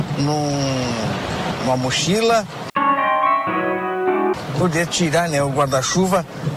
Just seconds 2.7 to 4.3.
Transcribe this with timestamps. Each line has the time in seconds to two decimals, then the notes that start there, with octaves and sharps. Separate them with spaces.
2.76 C#4 D4 C#5
2.97 D#5 G5 C6
3.23 E5 C#6
3.47 F#3 E4 B4 C#5 D#5
3.78 F#4
4.07 G#3 D4 E4 F#4 G4